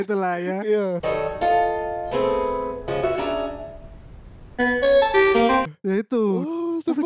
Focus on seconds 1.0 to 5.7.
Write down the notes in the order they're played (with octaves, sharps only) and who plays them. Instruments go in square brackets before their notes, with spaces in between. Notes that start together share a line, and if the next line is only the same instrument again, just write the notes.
[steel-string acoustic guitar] D#3 F#3 G3 A4 C#5 D#5
F4 A4 D#5
A3 B3 C4 G#4
C#3 F3 G#3 C#4 F#5
F4 F#4 E5
C#4 D4 G#4 E5 A#5
[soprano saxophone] B3
C#5
A5
G4
A#3
C4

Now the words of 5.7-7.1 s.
Ya itu. Oh, Tapi